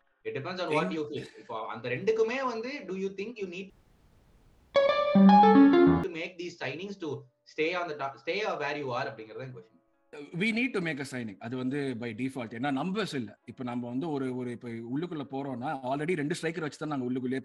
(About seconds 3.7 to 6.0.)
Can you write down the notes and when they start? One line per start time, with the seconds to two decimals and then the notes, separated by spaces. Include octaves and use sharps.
4.76 C#5
4.89 D5
5.15 G3
5.29 G#5
5.43 A4
5.55 C#4
5.73 F4
5.87 E2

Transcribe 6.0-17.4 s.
to make these signings to stay on the top stay where you are அப்படிங்கறது question we need to make a signing அது வந்து by default ஏன்னா numbers இல்லை. இப்போ நம்ம வந்து ஒரு ஒரு இப்போ உள்ளுக்குள்ள போறோம்னா ஆல்ரெடி ரெண்டு ஸ்ட்ரைக்கர் வச்சு தான் நாங்கள் உள்ளுக்குள்ளே